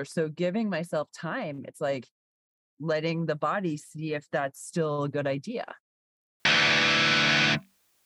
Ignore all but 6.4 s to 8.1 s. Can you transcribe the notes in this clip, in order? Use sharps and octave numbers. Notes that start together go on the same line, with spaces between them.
D2 E3